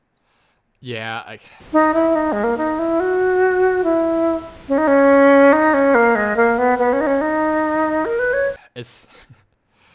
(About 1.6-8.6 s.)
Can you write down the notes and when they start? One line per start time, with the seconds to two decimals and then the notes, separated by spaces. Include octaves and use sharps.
1.73 D#4
1.94 E4
2.15 D#4
2.32 G#3
2.44 A#3
2.58 D#4
2.79 E4
3.00 F#4
3.84 E4
4.69 C#4
4.78 D#4
4.88 C#4
5.53 D#4
5.74 C#4
5.95 A#3
6.15 G#3
6.36 A#3
6.58 B3
6.79 B3
6.93 C#4
7.01 D#4
7.07 C#4
7.21 D#4
8.05 A#4
8.19 B4
8.33 C#5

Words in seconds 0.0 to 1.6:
Yeah, like